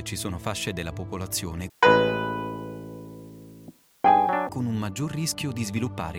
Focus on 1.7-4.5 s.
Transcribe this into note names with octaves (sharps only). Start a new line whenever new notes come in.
A1 G#3 B4 A#5
G2 G#4 G5 G#5
F#3 D4